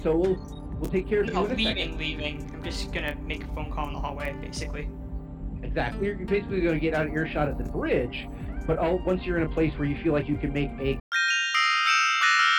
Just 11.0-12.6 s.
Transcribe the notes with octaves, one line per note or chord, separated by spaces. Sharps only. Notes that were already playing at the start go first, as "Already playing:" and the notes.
F6 G6 A#6 D#7
D#7 F7
D#6 E6 A#6 C7 D7
E6 G6 C#7 D7 E7 F7
D6 E6 F#6 A6 A#6 D#7
E6 F6